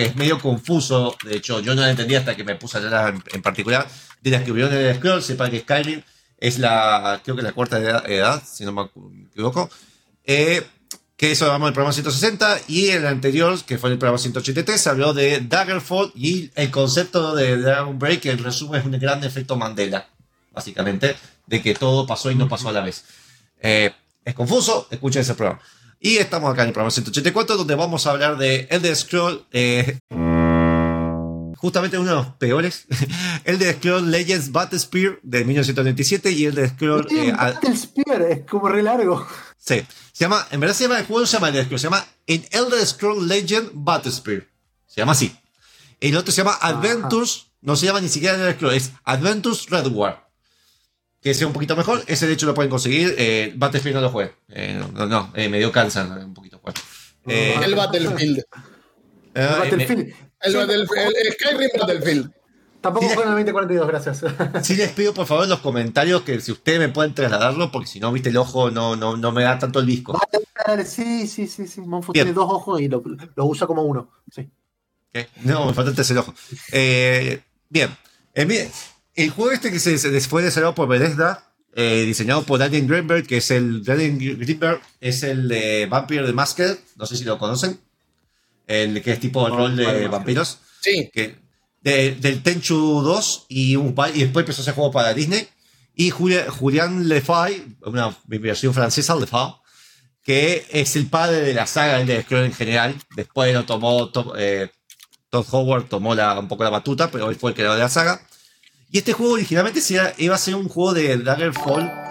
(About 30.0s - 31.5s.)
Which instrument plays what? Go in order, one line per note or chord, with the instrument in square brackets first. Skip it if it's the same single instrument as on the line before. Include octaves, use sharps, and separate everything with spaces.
[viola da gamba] E2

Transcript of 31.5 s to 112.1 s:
justamente uno de los peores, Elder Scroll Legends Battlespear de 1997 y Elder Scroll... Eh, al- Battle Spear, es como re largo. Sí. Se llama, en verdad se llama, el juego no se llama Elder Scrolls, se llama en Elder Scroll Legend Battlespear. Se llama así. El otro se llama Adventures, no se llama ni siquiera Elder Scrolls, es Adventures Red War. Que sea un poquito mejor, ese de hecho lo pueden conseguir. Eh, Battlefield no lo juegué. Eh, no, no, eh, me dio cáncer eh, un poquito jugar. Eh, El Battlefield. eh, Battlefield. El, Battlefield- el Skyrim Battlefield. Tampoco Sí. fue en el 2042, gracias. Sí les pido por favor en los comentarios que si ustedes me pueden trasladarlo, porque si no, viste, el ojo no, no, no me da tanto el disco. Sí, sí, sí, sí. Monfus Bien. tiene dos ojos y lo, lo usa como uno. Sí. ¿Qué? No, me falta el tercer ojo. Eh, bien. Eh, mire, el juego este que se, se fue desarrollado por Bethesda, eh, diseñado por Daniel Greenberg, que es el Daniel Greenberg, es el de Vampire the Masked, no sé si lo conocen, el que es tipo el rol de vampiros, Sí. que, de- del Tenchu 2 y, un, y después empezó ese juego para Disney. Y Julian Lefay, una versión francesa, Lefay, que es el padre de la saga de Scroll en general. Después lo tomó to- eh, Todd Howard, tomó la, un poco la batuta, pero él fue el creador de la saga. Y este juego originalmente iba- a ser un juego de Daggerfall